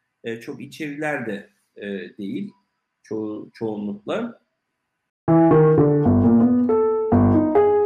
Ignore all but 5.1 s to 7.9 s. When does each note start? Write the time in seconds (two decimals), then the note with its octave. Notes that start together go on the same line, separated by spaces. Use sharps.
5.28 E3
5.51 D#3
5.78 D3
6.05 G1
6.24 A#2
6.40 B3
6.69 A4
7.12 G1
7.34 D#4
7.55 G#4